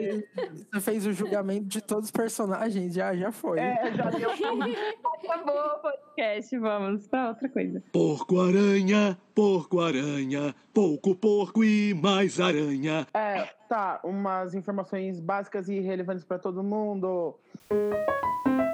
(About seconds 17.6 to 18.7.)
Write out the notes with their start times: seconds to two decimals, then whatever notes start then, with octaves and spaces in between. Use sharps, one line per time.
17.71 G#3
17.92 D#5
18.08 C#5
18.23 B5
18.46 C4
18.59 E5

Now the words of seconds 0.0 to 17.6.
Você fez o julgamento de todos os personagens, já, já foi. É, já deu. Acabou o podcast, vamos pra outra coisa. Porco-aranha, porco-aranha, pouco porco e mais aranha. É, tá, umas informações básicas e relevantes para todo mundo.